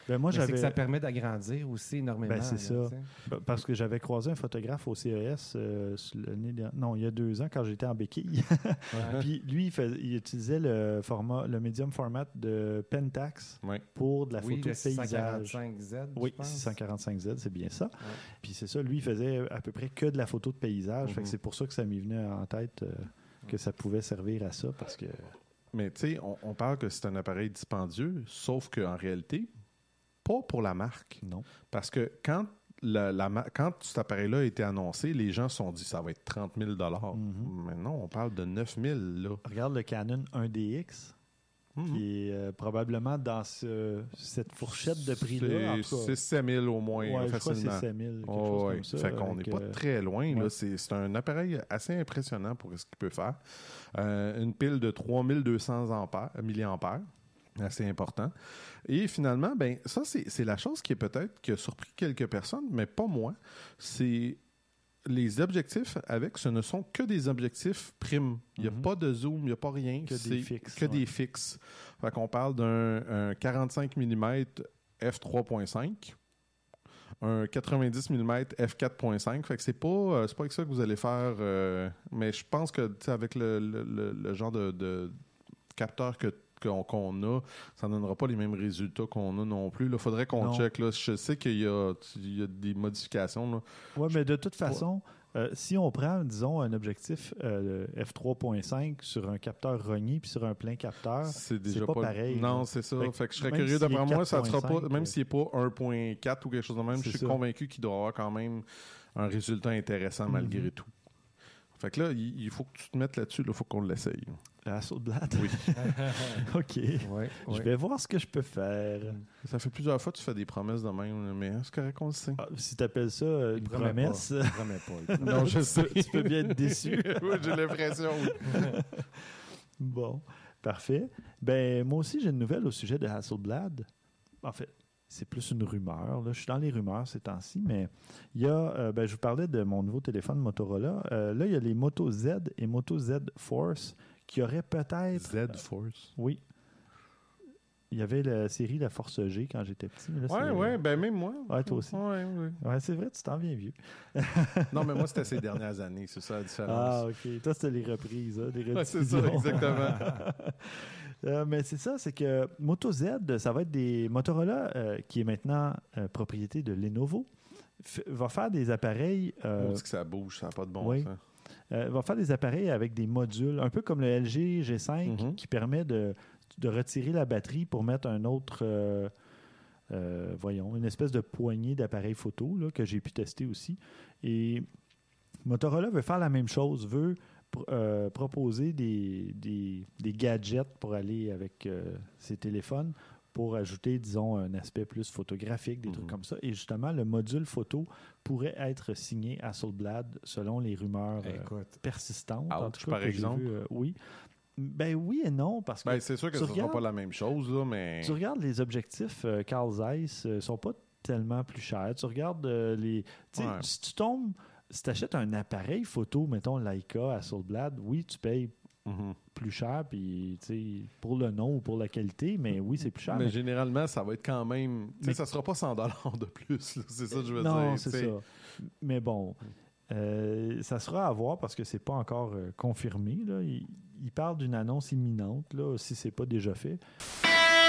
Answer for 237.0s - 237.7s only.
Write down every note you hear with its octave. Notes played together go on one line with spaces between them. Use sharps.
E4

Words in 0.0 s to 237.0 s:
Ben, moi, Mais c'est que j'avais. ça permet d'agrandir aussi énormément. Ben, c'est ça. Parce que j'avais croisé un photographe au CES euh, dernière- non, il y a deux ans quand j'étais en béquille. Puis lui, il, fais- il utilisait le format, le medium format de Pentax Ouais. pour de la oui, photo le de paysage. 645Z. Oui, je pense. 645Z, c'est bien ça. Puis c'est ça, lui, il faisait à peu près que de la photo de paysage. Fait que Mhm. c'est pour ça que ça m'est venu en tête euh, que ça pouvait servir à ça parce que. Mais tu sais, on, on parle que c'est un appareil dispendieux, sauf qu'en réalité, pas pour la marque. Non. Parce que quand, la, quand cet appareil-là a été annoncé, les gens se sont dit ça va être 30 000 Mhm. Maintenant, on parle de 9 000 là. Regarde le Canon 1DX, Mhm. qui est euh, probablement dans ce- cette fourchette de prix-là. C'est tout cas. c'est 7 000 au moins, Ouais, je facilement. c'est 7000, quelque Oh, chose ouais. comme ça. Fait qu'on n'est pas euh, très loin. ouais. C'est c'est un appareil assez impressionnant pour ce qu'il peut faire. Euh, une pile de 3200 ampères, milliampères. Assez important. Et finalement, ben ça, c'est c'est la chose qui est peut-être qui a surpris quelques personnes, mais pas moi. C'est les objectifs avec, ce ne sont que des objectifs primes. Il n'y a Mhm. pas de zoom, il n'y a pas rien. Que des fixes, Que ouais. des fixes. Fait qu'on parle d'un un 45 mm f3.5 un 90 mm f4.5. Fait que c'est pas, euh, pas avec ça que vous allez faire. euh, mais je pense que avec le, le- le- le genre de, de capteur que qu'on a, ça ne donnera pas les mêmes résultats qu'on a non plus. Il faudrait qu'on check. Là. Je sais qu'il y a, il y a des modifications. Oui, mais de toute façon, euh, si on prend, disons, un objectif euh, f3.5 sur un capteur rogné puis sur un plein capteur, C'est déjà pas pareil, Non, c'est ça. Fait Fait que je serais curieux. D'après moi, ça sera 4.5, pas, même euh, s'il n'est pas 1.4 ou quelque chose de même, je suis ça. convaincu qu'il doit avoir quand même un résultat intéressant malgré Mhm. tout. Fait que là, il, il faut que tu te mettes là-dessus. Il faut qu'on l'essaye. La Hasselblad. Oui. OK. Ouais, Je ouais. vais voir ce que je peux faire. Ça fait plusieurs fois que tu fais des promesses de même, mais c'est correct qu'on le sait? Ah, si tu appelles ça euh, Il une promet promesse, pas. Il promet pas. il promet Non, je sais. tu peux bien être déçu. oui, j'ai l'impression. Bon, parfait. Ben, moi aussi, j'ai une nouvelle au sujet de Hasselblad. En fait, c'est plus une rumeur. Là. Je suis dans les rumeurs ces temps-ci, mais il y a, euh, ben, je vous parlais de mon nouveau téléphone Motorola. Euh, là, il y a les Moto Z et Moto Z Force qui auraient peut-être. Z-Force. Oui. Il y avait la série La Force G quand j'étais petit. mais là, Ouais, ben même moi. Ouais, toi aussi. Ouais, ouais. Ouais, c'est vrai, tu t'en viens vieux. Non, mais moi, c'était ces dernières années, c'est ça la différence. Ah, OK. Toi, c'était les reprises, hein, les Ouais, c'est ça, exactement. Euh, mais c'est ça, c'est que Moto Z, ça va être des Motorola, euh, qui est maintenant euh, propriété de Lenovo, va faire des appareils. euh, On dit que ça bouge, ça n'a pas de bon oui. sens. Euh, va faire des appareils avec des modules, un peu comme le LG G5, Mhm. qui permet de, de retirer la batterie pour mettre un autre. euh, euh, voyons, une espèce de poignée d'appareils photo là, que j'ai pu tester aussi. Et Motorola veut faire la même chose, veut euh, proposer des, des- des gadgets pour aller avec ses téléphones pour ajouter, disons, un aspect plus photographique, des trucs Mhm. comme ça. Et justement, le module photo pourrait être signé Hasselblad selon les rumeurs euh, Écoute, persistantes. en Ouch, tout cas, par exemple. euh, oui. Ben oui et non, parce que Ben, c'est sûr que ce ne sera pas la même chose, là, mais. tu regardes les objectifs euh, Carl Zeiss, euh, sont pas tellement plus chers. Tu regardes euh, les. tu sais, Ouais. Si tu tombes, si tu achètes un appareil photo, mettons Leica à Soulblad, oui, tu payes Mhm. plus cher puis, pour le nom ou pour la qualité, mais oui, c'est plus cher. Mais mais- généralement, ça va être quand même. Mais- ça sera pas 100 de plus. C'est ça que je veux non, dire. c'est ça. Mais bon, euh, ça sera à voir parce que c'est pas encore euh, confirmé. Là. Il, il parle d'une annonce imminente, là, si c'est pas déjà fait.